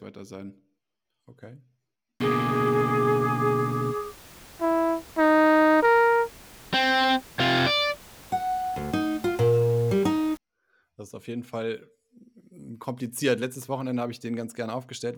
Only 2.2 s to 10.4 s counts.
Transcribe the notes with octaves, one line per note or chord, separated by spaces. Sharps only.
B2 D3 A#3 G#4 D6
E4
D#4
A#4
C4
C3 F4
D5
F#5
D2
D#4
F4
A#2
G3
D#4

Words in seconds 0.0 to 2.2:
weiter sein. Okay.